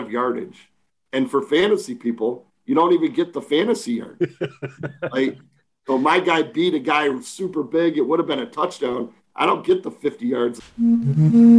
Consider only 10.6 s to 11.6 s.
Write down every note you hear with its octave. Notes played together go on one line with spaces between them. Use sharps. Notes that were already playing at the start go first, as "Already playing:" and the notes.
A#3
C#3
D#3
A#3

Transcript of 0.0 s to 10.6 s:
of yardage. And for fantasy people, you don't even get the fantasy yard. like, so my guy beat a guy who's super big. It would have been a touchdown. I don't get the 50 yards